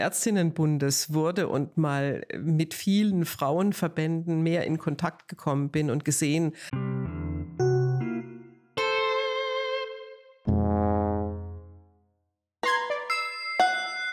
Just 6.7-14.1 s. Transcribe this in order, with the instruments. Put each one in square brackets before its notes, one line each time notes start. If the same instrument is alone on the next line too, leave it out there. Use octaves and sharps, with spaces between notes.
[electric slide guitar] C3 G3
E2 D3
[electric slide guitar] C3 [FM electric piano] F#4
[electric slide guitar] A#3 E4 F4
[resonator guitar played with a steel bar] A4 [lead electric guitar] C5
[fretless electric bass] F2 B2 G#3 [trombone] G#2
[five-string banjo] B4 [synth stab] A#5 C6 G#6
[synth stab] D5
[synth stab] E6 [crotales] C7
[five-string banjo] F#5 [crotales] F#6 C7